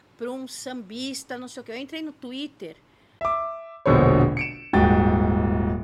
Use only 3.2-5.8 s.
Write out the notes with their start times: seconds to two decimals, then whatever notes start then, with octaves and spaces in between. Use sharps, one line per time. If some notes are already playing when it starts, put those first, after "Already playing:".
3.21 E5 D6
3.86 E1 A#1 B2 D3 C5 C#5
4.37 C#7 D7 E7
4.73 D#1 G#2 F#4 G5 A6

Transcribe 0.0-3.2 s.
para um sambista, não sei o que. Eu entrei no Twitter